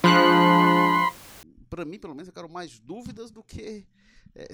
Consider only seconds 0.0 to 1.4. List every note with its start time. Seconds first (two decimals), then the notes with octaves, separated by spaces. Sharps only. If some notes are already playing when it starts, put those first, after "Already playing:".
0.04 F3 G#3 D4 B5 C6 F#6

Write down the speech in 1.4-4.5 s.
Para mim, pelo menos, eu quero mais dúvidas do que é,